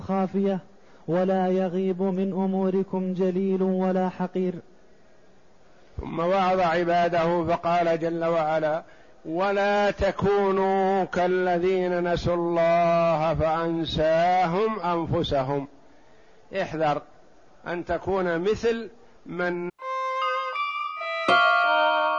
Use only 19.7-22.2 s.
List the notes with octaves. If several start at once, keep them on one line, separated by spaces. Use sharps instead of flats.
C5
D#6
D6 D7
E5
F5 C#6 D6 G7
D#4